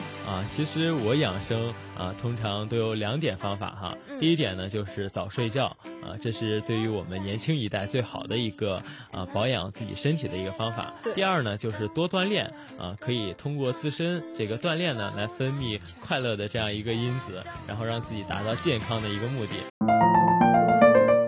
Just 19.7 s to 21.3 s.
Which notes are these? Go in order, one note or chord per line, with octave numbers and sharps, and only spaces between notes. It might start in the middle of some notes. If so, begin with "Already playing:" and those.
A2
F5
F3 A#5
A5
F3
A5
A#2 G5
F5
A3
F5
A#2 D5
C5
A#2
D5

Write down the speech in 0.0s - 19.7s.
啊，其实我养生啊，通常都有两点方法哈。第一点呢，就是早睡觉啊，这是对于我们年轻一代最好的一个啊保养自己身体的一个方法。第二呢，就是多锻炼啊，可以通过自身这个锻炼呢，来分泌快乐的这样一个因子，然后让自己达到健康的一个目的。